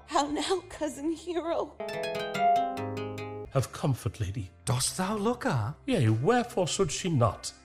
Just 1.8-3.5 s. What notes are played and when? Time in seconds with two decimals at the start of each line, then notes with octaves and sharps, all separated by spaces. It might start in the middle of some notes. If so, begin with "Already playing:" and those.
Already playing: G#3 A3
1.88 E3 A5
2.03 G#5
2.15 G#3 G5
2.34 G3 F5
2.56 C4
2.77 G#2
2.97 G#3
3.18 G#3